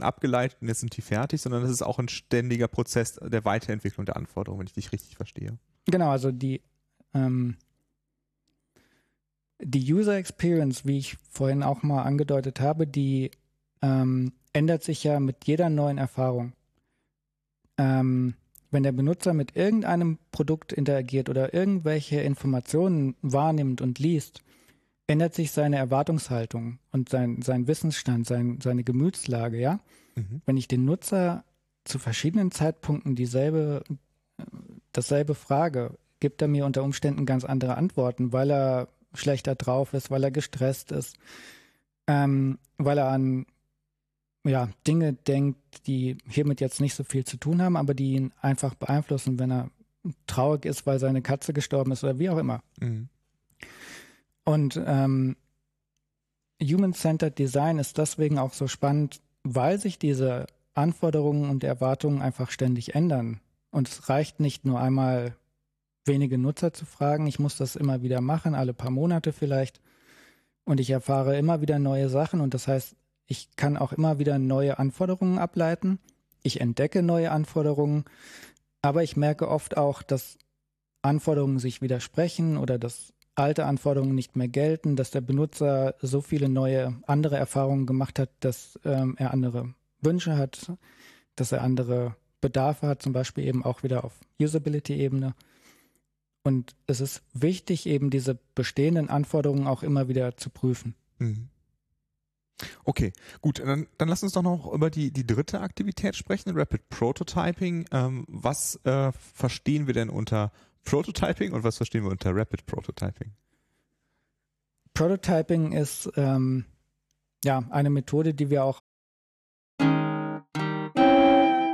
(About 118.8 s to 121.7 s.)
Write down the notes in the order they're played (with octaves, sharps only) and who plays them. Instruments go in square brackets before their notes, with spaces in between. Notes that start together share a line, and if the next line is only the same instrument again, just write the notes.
[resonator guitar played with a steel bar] D#3 G#3 C#4
D#3 G3
[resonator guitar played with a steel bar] C4 [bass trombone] C#4 [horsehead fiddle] E4 G5